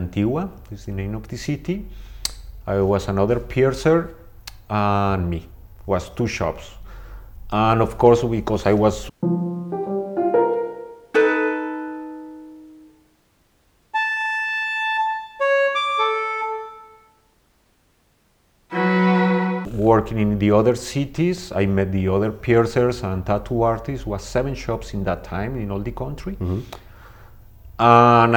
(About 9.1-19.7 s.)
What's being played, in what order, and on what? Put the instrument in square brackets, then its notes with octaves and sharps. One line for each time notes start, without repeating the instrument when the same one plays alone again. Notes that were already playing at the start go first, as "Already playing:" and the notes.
[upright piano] F3
G4
G3
F4
A#4
[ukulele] D#4 A4 B4
[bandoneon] A5
C#5
D6
A4
[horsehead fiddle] F#3 B4